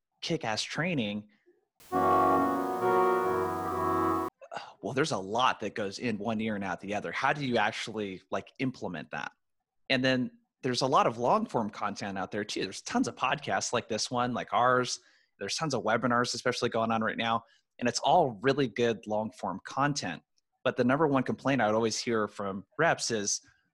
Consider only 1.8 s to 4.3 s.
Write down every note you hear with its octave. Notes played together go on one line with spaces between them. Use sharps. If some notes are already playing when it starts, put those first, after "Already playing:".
F#2 E3 A#3 C#4 F#4
A#2 F#3 B3
A#2 F#3 B3 F#4 A#4
F#2 E3 B3 E4
G4
F#2 E3 B3 E4 F#4
B3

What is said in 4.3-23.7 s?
well there's a lot that goes in one ear and out the other how do you actually like implement that and then there's a lot of long form content out there too. There's tons of podcasts like this one, like ours. There's tons of webinars, especially going on right now. And it's all really good long form content. But the number one complaint I would always hear from reps is,